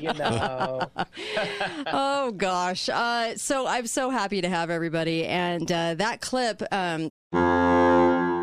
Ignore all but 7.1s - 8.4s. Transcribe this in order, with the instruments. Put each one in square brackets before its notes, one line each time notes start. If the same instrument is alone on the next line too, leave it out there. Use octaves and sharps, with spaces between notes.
[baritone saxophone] F2 [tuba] F3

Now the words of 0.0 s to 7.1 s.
you know. oh gosh uh, so i'm so happy to have everybody and uh, that clip um,